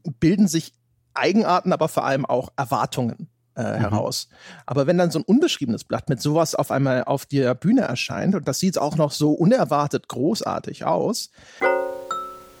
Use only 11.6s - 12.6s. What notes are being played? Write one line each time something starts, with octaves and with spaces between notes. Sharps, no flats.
C#4 F#4 A4 C5 C#5 A#5
E6